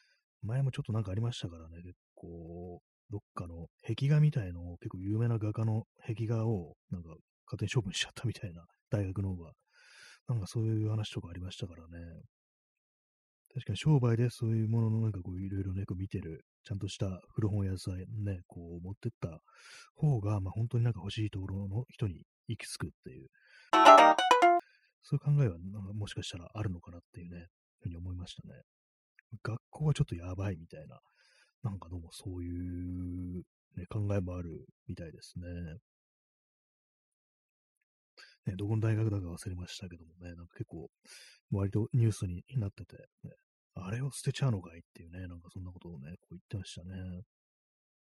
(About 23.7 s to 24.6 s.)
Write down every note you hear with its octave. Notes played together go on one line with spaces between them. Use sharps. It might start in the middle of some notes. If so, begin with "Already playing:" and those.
A3 E4 F#4
G#3 D4 G4 E5
D#3 G3 A#3 D#4
F#5
B4
F4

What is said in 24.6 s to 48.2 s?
そういう考えはもしかしたらあるのかなっていうね、ふうに思いましたね。学校はちょっとやばいみたいな、なんかどうもそういう、ね、考えもあるみたいですね。ね、どこの大学だか忘れましたけどもね、なんか結構、割とニュースになってて、ね、あれを捨てちゃうのかいっていうね、なんかそんなことをね、こう言ってましたね。